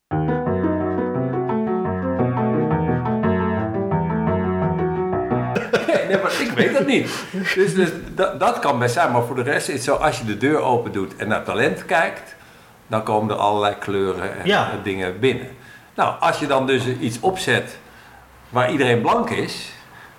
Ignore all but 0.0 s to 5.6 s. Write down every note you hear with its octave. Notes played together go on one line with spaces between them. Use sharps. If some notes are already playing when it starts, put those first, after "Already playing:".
D#2
B3
F#2
D#4
F#3
B3
C3
F#4
A3
F#3
F#2
C4
B2
A3
D#3
E2
B2
A3
F#2
A3
A2
G3
E2
A3
F#2
F#3
E2
F#4
F#3
B1
B2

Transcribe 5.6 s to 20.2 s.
Nee, nee, maar ik weet dat niet. Dus, dus dat, dat kan best zijn, maar voor de rest is het zo, als je de deur open doet en naar talent kijkt, dan komen er allerlei kleuren en Ja. dingen binnen. Nou, als je dan dus iets opzet waar iedereen blank is,